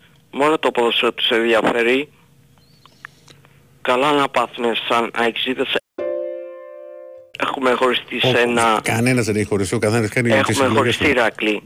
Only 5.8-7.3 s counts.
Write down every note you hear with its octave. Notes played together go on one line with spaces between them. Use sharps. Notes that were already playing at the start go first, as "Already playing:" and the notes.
F4 C5 D5